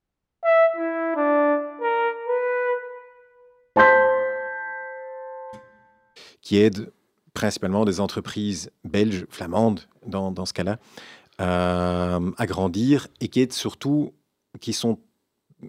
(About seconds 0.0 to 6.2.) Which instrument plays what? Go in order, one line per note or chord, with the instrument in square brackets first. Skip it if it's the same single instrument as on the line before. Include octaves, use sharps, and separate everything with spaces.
[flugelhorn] E5
E4
D4
A#4
B4
[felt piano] C5 A5 C6 G6 B6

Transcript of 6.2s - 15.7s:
aide principalement des entreprises belges, flamandes, dans ce cas-là, à, à grandir et qui aident surtout, qui, sont,